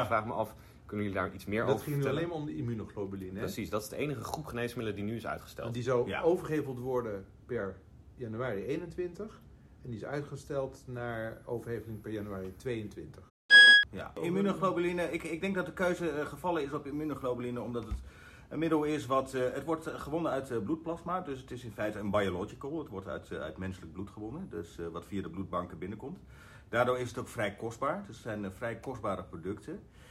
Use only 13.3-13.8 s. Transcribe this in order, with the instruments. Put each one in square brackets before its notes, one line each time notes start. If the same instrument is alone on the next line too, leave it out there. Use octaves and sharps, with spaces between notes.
[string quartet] G#6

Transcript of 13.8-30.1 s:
Ja, immunoglobuline. Ik, ik denk dat de keuze eh, gevallen is op immunoglobuline omdat het een middel is wat. eh, het wordt eh, gewonnen uit bloedplasma, dus het is in feite een biological. Het wordt uit, uit menselijk bloed gewonnen, dus eh, wat via de bloedbanken binnenkomt. Daardoor is het ook vrij kostbaar. Dus het zijn vrij kostbare producten.